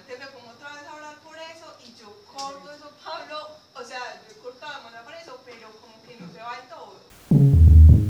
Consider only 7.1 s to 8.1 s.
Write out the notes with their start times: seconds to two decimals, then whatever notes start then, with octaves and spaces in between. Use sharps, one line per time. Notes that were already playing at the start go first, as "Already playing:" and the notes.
7.31 C#3
7.53 D#2
7.68 D#2
7.89 G#2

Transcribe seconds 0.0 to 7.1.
Entonces me pongo otra vez a orar por eso y yo corto eso, Pablo, o sea, yo he cortado de manera por eso, pero como que no se va del todo.